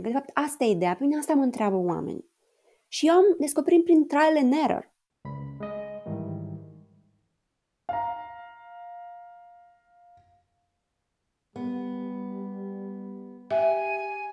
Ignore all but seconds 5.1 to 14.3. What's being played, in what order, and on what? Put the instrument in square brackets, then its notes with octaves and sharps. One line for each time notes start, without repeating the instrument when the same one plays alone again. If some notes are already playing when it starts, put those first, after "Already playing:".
[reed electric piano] C#2 B5
G#3 D#5
G#2 D#3 E3 G3
[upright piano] F5 A#5
[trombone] G3 [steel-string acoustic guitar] B3
[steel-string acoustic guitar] G4 [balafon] E5 [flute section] G#5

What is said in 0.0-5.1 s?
Că de fapt asta e ideea, pe mine asta mă întreabă oamenii. Și eu am descoperit prin trial and error,